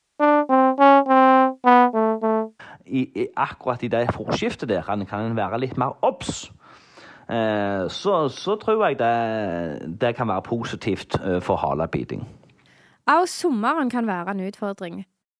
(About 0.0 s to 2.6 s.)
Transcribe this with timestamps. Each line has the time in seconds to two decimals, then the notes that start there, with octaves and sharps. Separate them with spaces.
0.20 D4
0.50 C4
0.79 C#4
1.08 C4
1.65 B3
1.94 A3
2.22 A3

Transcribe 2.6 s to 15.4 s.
i, i, akkurat i det forskiftet der. En kan være litt mer obs. Eh, så, så, tror jeg det, det kan være positivt eh, for halebiting. Også sommeren kan være en utfordring.